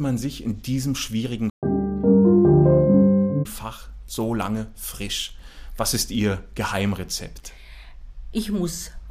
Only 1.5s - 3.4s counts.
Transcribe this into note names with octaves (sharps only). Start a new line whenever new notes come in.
D2 D3 G3 G4
G2 G3 A#4
F4
D2 D3 F3 G4
C5
G2 G3
D3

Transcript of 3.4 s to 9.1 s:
Fach so lange frisch? Was ist Ihr Geheimrezept? Ich muss